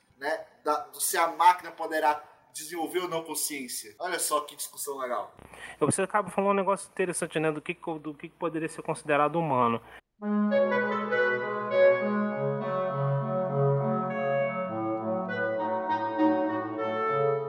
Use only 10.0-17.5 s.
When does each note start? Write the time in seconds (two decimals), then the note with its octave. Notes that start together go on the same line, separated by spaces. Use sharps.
10.21 G#3
10.51 B2 C#5
10.71 B4
10.81 G#3
10.91 A4
11.10 B2 B4
11.41 G#3
11.70 B2 C#5
12.00 G#3
12.30 C#3
12.60 F#3 A3
12.90 C#3
13.20 F#3 A3
13.49 C#3
13.79 F#3 A3
14.09 C#3 C#5
14.39 F#3 A3
14.69 A2
14.99 F#3 A3
15.28 A2 B4
15.58 F#3 A3 D#4
15.88 A2 D#4
16.18 F#3 A3 D#4
16.48 A2 F#4
16.78 F#3 A3 A4
17.08 C#3